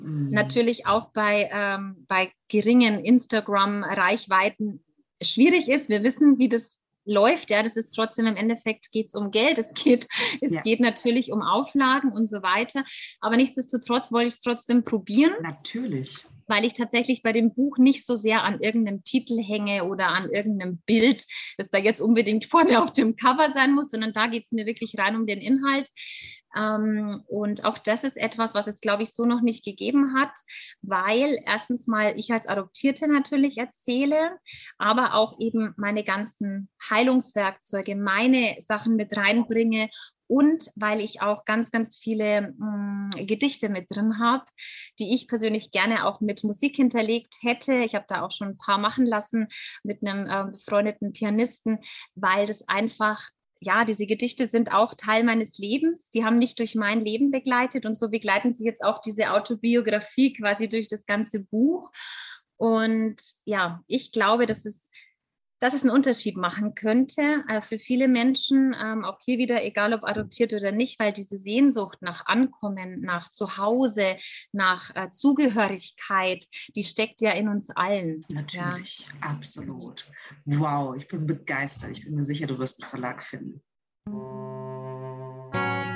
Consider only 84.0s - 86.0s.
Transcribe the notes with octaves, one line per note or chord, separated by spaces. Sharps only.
C3 G#3
A2 F#3 B3 C#4